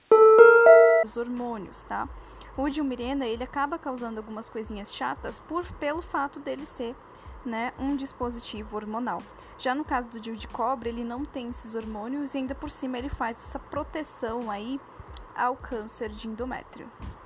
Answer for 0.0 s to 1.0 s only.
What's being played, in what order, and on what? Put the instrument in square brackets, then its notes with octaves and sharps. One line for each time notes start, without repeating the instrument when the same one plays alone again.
[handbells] A4
A#4
E5